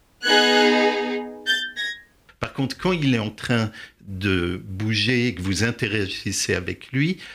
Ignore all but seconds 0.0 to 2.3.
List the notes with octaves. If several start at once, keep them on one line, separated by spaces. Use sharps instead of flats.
B3 D#4 G#4 F#6 G#6
G6 A6
G#6 A#6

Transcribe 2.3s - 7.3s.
Par contre, quand il est en train de bouger, que vous interagissez avec lui,